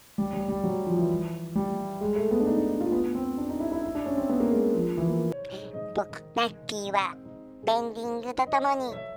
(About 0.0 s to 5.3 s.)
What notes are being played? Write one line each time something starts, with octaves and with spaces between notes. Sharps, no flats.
G3
G3
G3
F#3
F3
E3
G3
G#3
A3
B3
D4
D#4
D4
D#4
F4
B3
C4
D4
D#4
E4
E4
E4
D4
C#4
C4
B3
A#3
G#3
F3
E3
A#3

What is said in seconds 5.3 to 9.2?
僕ラッキーはベンディングとともに